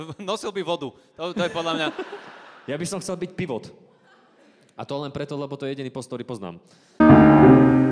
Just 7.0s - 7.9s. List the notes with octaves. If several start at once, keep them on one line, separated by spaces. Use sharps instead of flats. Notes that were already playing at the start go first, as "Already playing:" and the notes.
Already playing: D#2 D#4
D2
C3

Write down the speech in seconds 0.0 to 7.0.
nosil by vodu. To, to je podľa mňa... Ja by som chcel byť pivot. A to len preto, lebo to je jediný post, ktorý poznám.